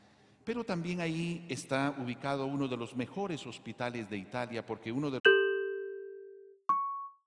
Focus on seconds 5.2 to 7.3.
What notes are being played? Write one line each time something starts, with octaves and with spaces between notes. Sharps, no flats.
G4 A4 G6 E7 F#7
C#6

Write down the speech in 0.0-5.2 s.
Pero también ahí está ubicado uno de los mejores hospitales de Italia porque uno de